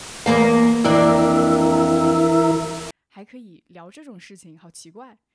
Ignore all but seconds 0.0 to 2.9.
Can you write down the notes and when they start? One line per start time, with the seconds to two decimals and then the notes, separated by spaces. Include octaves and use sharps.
0.26 E2 A#3 F5
0.84 F2 E3 A#3 D4 A#4 E5